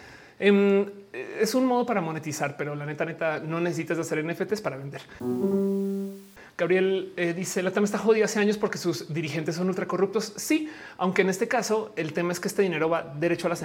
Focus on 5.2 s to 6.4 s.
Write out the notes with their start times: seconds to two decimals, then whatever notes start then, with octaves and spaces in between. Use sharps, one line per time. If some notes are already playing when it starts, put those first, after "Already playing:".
5.21 B2
5.31 F#3
5.41 G3
5.51 G3